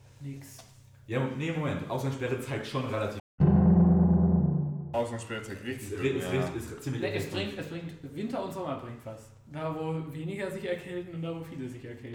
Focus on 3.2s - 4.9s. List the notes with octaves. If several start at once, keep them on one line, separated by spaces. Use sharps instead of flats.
E2 D3 F3 G3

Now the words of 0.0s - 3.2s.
Nix. Ja, nee, Moment, Ausgangssperre zeigt schon relativ.